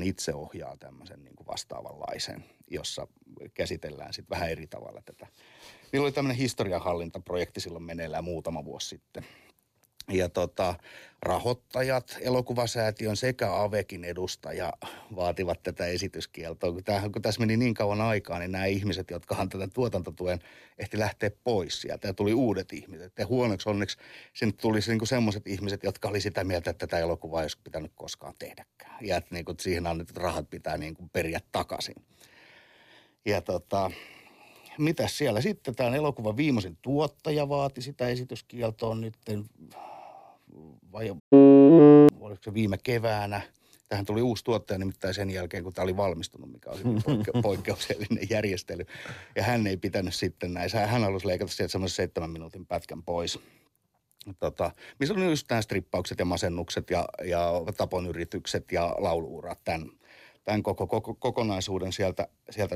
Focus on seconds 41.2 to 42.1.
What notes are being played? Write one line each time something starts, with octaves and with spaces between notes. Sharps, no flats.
C#3
E3
D3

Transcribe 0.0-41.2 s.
itse ohjaa tämmöisen niin kuin vastaavanlaisen, jossa käsitellään sitten vähän eri tavalla tätä. Niillä oli tämmöinen historianhallintaprojekti silloin meneillään muutama vuosi sitten– ja tota, rahoittajat, elokuvasäätiön sekä Avekin edustaja vaativat tätä esityskieltoa. Kun, tämähän, kun tässä meni niin kauan aikaa, niin nämä ihmiset, jotka tätä tuotantotuen, ehti lähteä pois sieltä ja tuli uudet ihmiset. Ja huonoksi onneksi sinne tuli niin semmoiset ihmiset, jotka oli sitä mieltä, että tätä elokuvaa ei olisi pitänyt koskaan tehdäkään. Ja että niin kuin, siihen annetut rahat pitää niin kuin periä takaisin. Ja tota, mitä siellä sitten? Tämä elokuvan viimeisin tuottaja vaati sitä esityskieltoa nyt vai